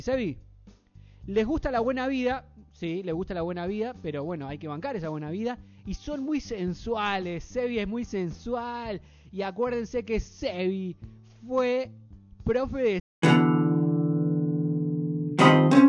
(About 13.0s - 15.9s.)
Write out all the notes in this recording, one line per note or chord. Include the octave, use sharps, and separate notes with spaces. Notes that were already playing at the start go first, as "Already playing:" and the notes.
B2 D3 E3
G2 D#3 F3 C4 D#5 B5
C4 C#4